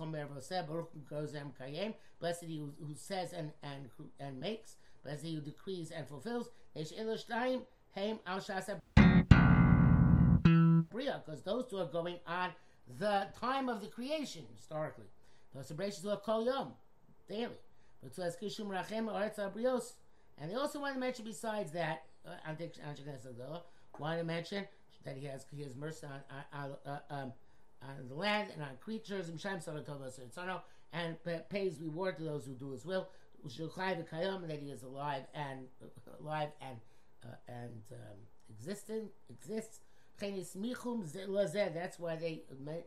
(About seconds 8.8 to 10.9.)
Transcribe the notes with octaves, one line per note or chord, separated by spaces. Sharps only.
E1 C#2 F3 F#3
E1 A#1 F2 C#3
E3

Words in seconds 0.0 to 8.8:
Omer V'Oseh. Baruch goes Em Kayem. Blessed he who, says and, and and makes. Blessed he who decrees and fulfills. Eish Elosh Taim Haim Al Shasa